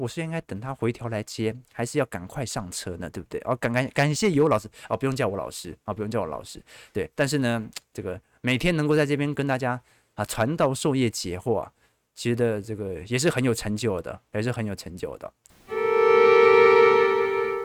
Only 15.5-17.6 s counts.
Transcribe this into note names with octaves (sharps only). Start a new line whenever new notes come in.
G4 A4 A#4